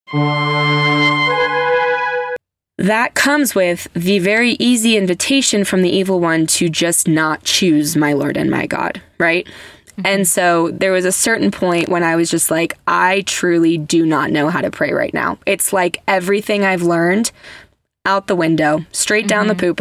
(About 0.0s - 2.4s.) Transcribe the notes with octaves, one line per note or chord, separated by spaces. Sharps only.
D3 C6
B4 G#5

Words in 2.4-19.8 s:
That comes with the very easy invitation from the evil one to just not choose my Lord and my God, right? Mm-hmm. And so there was a certain point when I was just like, I truly do not know how to pray right now. It's like everything I've learned out the window, straight down the mm-hmm.